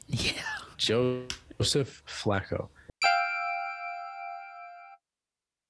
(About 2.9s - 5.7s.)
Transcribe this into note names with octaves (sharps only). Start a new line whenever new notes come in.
F5 G5 E6 D7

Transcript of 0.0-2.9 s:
Yeah. Joseph Flacco,